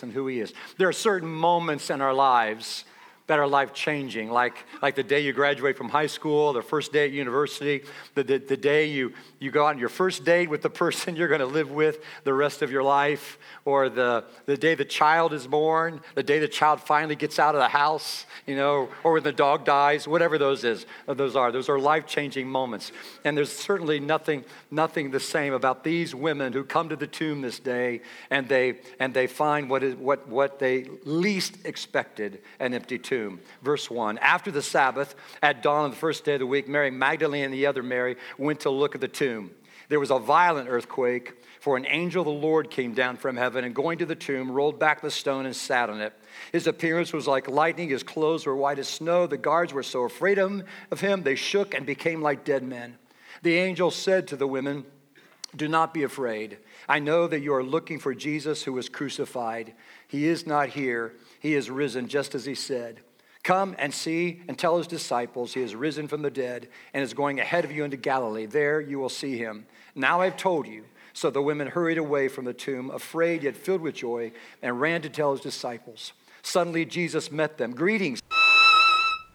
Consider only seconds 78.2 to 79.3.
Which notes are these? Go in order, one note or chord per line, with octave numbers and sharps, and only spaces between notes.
E6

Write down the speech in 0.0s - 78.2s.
and who he is. There are certain moments in our lives that are life changing, like, like the day you graduate from high school, the first day at university, the, the, the, day you, you go on your first date with the person you're going to live with the rest of your life, or the, the day the child is born, the day the child finally gets out of the house, you know, or when the dog dies, whatever those is, uh, those are. Those are life changing moments. And there's certainly nothing, nothing the same about these women who come to the tomb this day and they, and they find what, is, what, what they least expected an empty tomb tomb. Verse 1 After the Sabbath, at dawn of the first day of the week, Mary Magdalene and the other Mary went to look at the tomb. There was a violent earthquake, for an angel of the Lord came down from heaven and going to the tomb, rolled back the stone and sat on it. His appearance was like lightning, his clothes were white as snow. The guards were so afraid of him, they shook and became like dead men. The angel said to the women, Do not be afraid. I know that you are looking for Jesus who was crucified. He is not here, he is risen, just as he said. Come and see and tell his disciples he is risen from the dead and is going ahead of you into Galilee. There you will see him. Now I've told you. So the women hurried away from the tomb, afraid yet filled with joy, and ran to tell his disciples. Suddenly Jesus met them. Greetings,